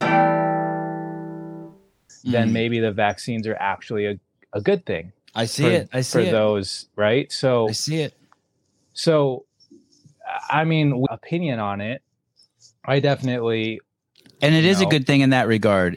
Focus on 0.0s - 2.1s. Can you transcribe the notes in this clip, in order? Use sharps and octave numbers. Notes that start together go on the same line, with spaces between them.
E3 G3 A3 D5 G5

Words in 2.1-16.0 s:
then Mhm. maybe the vaccines are actually a, a good thing I see for, it. I see for it. those right so I see it. so i mean opinion on it i definitely And it is a good thing in that regard.